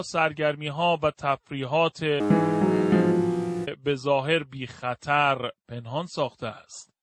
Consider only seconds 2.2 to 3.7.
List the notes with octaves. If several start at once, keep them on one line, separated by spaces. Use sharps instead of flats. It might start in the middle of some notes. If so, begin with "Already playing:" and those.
Already playing: G#2
E3
F#3
F3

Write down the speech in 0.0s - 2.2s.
سرگرمی ها و تفریحات